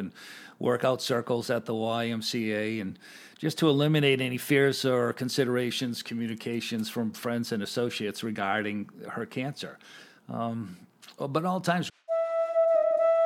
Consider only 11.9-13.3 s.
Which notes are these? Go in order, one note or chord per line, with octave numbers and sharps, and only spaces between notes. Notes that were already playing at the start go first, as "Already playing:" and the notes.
E5
E5
D#5
E5
D#5
E5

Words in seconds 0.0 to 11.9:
and workout circles at the YMCA, and just to eliminate any fears or considerations, communications from friends and associates regarding her cancer. Um, but all times,